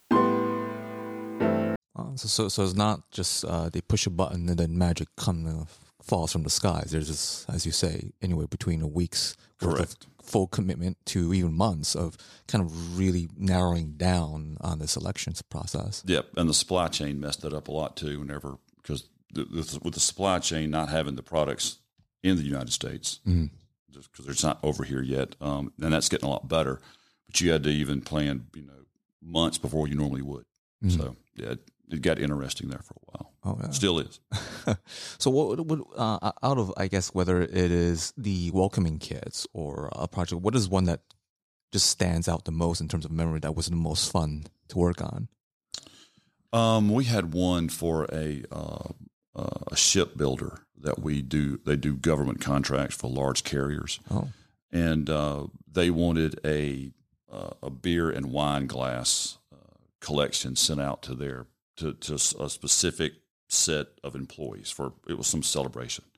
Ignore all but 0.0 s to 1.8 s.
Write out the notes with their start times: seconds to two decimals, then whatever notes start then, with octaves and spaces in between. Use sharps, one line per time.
0.11 A2 G3 B3 C6
1.40 G2 E3 A3 C4